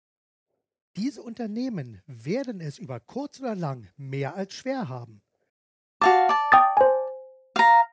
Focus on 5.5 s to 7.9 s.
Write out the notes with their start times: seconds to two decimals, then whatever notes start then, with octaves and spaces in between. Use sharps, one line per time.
6.02 F#4 F5 A5 D6
6.29 D5 A5
6.52 G5 D#6 A6
6.77 C5 G#5
7.56 F5 A#5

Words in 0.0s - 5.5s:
Diese Unternehmen werden es über kurz oder lang mehr als schwer haben.